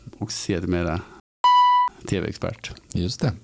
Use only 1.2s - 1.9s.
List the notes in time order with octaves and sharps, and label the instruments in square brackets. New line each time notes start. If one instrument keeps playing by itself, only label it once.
[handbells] B5